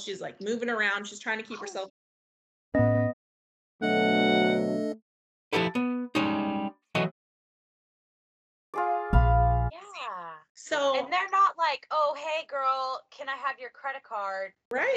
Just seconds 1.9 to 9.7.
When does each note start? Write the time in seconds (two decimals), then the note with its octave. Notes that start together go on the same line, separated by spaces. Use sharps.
2.75 A2 B3 C#4 D#5
3.82 D2 B2 F#3 A3 D4 A4 D#5 F#5
5.53 F3 F#3 E4 G4 A4 B4
5.75 B3
6.15 G3 G#3 C#4 D#4
6.95 E3 F#3 A3 F#4 D#5
8.74 F4 G#4 D5
9.13 A#1 F5 B5